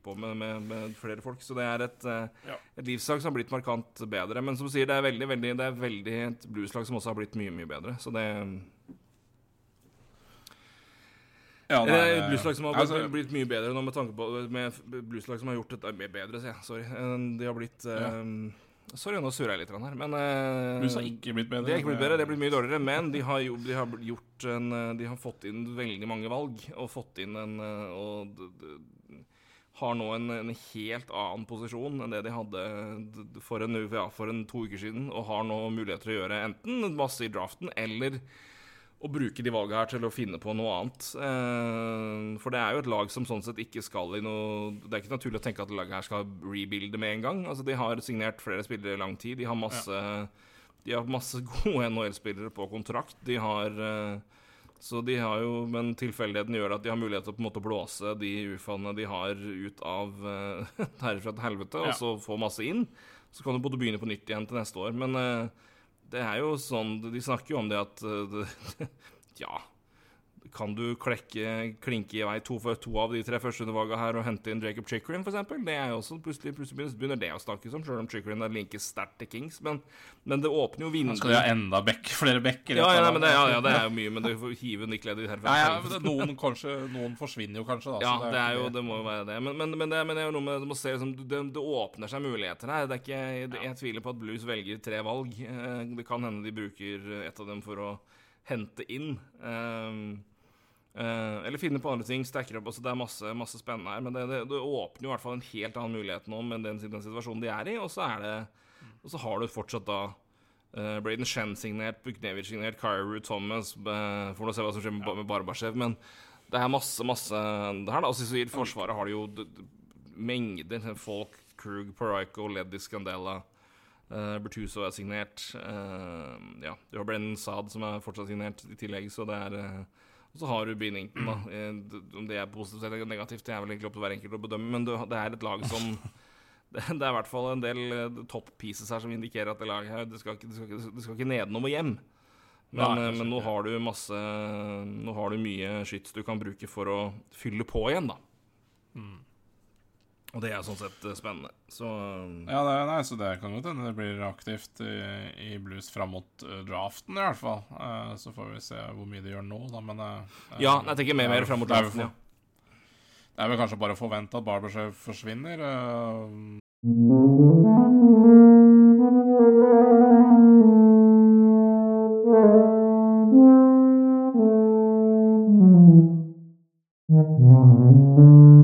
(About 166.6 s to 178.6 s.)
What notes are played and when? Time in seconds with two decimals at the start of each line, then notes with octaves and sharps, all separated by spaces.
166.83 A#2
166.95 A#2
167.10 C3
167.23 C#3
167.37 D3
167.50 E3
167.64 A3
167.77 B3
167.91 B3
168.01 A#3
168.13 A3
168.24 A#3
168.98 B3
169.12 B3
169.25 B3
169.39 A#3
169.53 A#3
169.62 B3
169.72 A#3
169.81 B3
169.91 A#3
170.01 B3
170.11 A#3
170.21 B3
170.30 A#3
170.61 A3
172.23 A#3
172.33 A3
172.43 G#3
172.55 A3
173.31 C4
174.34 A#3
174.39 A3
175.47 G#3
175.60 F#3
175.74 F3
175.87 E3
177.09 D#3
177.37 B2
177.50 C3
177.62 B2
177.71 A#2
177.79 B2
177.90 C#3
178.17 D3